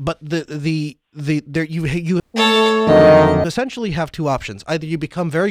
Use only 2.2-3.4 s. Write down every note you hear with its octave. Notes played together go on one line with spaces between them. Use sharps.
A3 A4 C#5
F2 D3 D#3 F#3 D#5